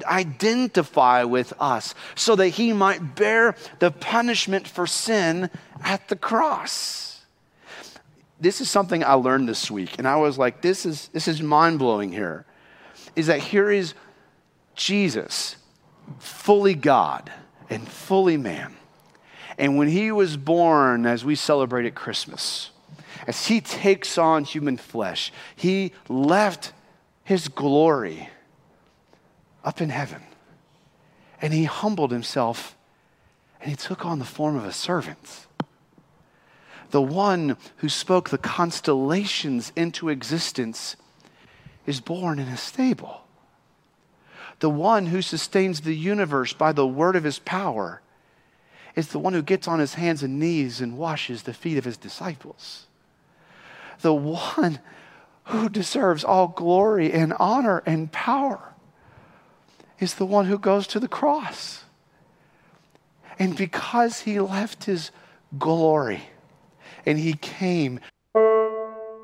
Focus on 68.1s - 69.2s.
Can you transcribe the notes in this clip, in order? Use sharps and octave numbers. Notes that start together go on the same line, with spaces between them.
A3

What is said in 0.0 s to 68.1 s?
identify with us, so that he might bear the punishment for sin at the cross. This is something I learned this week, and I was like, this is, this is mind blowing here. Is that here is Jesus fully God and fully man. And when he was born, as we celebrate at Christmas, as he takes on human flesh, he left his glory up in heaven. And he humbled himself and he took on the form of a servant. The one who spoke the constellations into existence is born in a stable the one who sustains the universe by the word of his power is the one who gets on his hands and knees and washes the feet of his disciples. The one who deserves all glory and honor and power is the one who goes to the cross. And because he left his glory and he came,